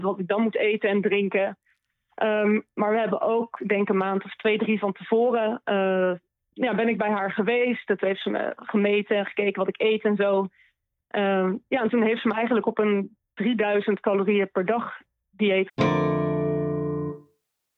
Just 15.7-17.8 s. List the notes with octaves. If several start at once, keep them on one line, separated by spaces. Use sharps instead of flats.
F2 D3 A3 F4 A#4 D5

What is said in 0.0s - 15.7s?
wat ik dan moet eten en drinken. Ehm, maar we hebben ook, denk een maand of twee, drie van tevoren, eh, ja, ben ik bij haar geweest. Dat heeft ze me gemeten en gekeken wat ik eet en zo. Ehm, ja, en toen heeft ze me eigenlijk op een 3000 calorieën per dag dieet